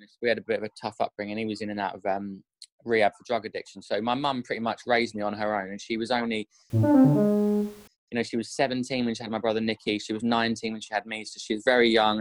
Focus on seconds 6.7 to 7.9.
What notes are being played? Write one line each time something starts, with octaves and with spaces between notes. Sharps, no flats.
A2
D4
C4
D3
G#3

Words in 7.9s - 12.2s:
you know, she was 17 when she had my brother Nicky. She was 19 when she had me. So she was very young.